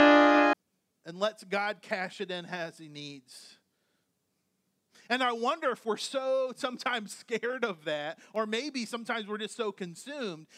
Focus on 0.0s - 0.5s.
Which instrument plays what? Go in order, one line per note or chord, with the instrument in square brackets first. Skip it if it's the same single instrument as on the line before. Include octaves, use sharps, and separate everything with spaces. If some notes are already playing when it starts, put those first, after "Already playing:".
Already playing: [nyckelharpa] D4 [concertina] F4 G#4 D#5 G#5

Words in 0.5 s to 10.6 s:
and lets God cash it in as He needs. And I wonder if we're so sometimes scared of that, or maybe sometimes we're just so consumed